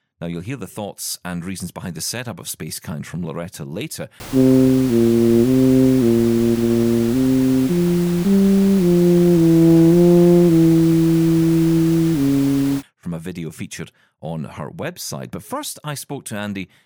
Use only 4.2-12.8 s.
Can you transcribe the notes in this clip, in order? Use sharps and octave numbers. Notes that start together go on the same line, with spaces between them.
C3
A#2
C3
A#2
A#2
C3
F3
G3
F3
E3
F3
E3
C#3